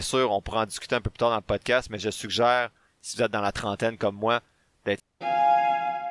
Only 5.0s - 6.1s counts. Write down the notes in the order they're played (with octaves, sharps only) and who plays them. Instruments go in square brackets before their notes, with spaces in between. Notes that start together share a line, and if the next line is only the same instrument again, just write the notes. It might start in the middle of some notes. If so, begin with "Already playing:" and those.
[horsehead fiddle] F5 G#5